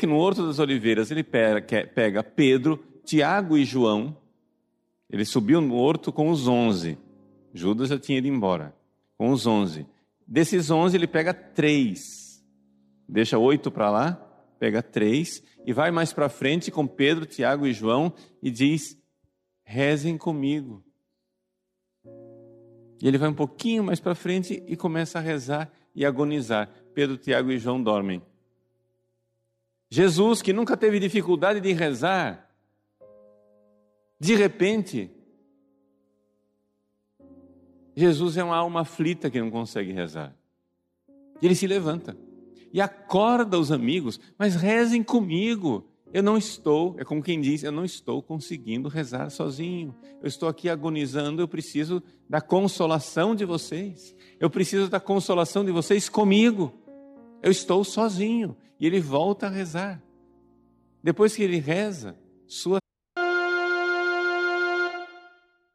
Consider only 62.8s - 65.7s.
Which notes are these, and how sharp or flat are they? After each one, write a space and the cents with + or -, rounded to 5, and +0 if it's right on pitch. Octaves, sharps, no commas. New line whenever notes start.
F4 +15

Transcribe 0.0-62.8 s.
que no Horto das Oliveiras ele pega Pedro, Tiago e João, ele subiu no horto com os onze, Judas já tinha ido embora, com os onze. Desses onze ele pega três, deixa oito para lá, pega três e vai mais para frente com Pedro, Tiago e João e diz: rezem comigo. E ele vai um pouquinho mais para frente e começa a rezar e agonizar. Pedro, Tiago e João dormem. Jesus, que nunca teve dificuldade de rezar, de repente, Jesus é uma alma aflita que não consegue rezar. Ele se levanta e acorda os amigos, mas rezem comigo. Eu não estou, é como quem diz, eu não estou conseguindo rezar sozinho. Eu estou aqui agonizando, eu preciso da consolação de vocês. Eu preciso da consolação de vocês comigo. Eu estou sozinho. E ele volta a rezar. Depois que ele reza, sua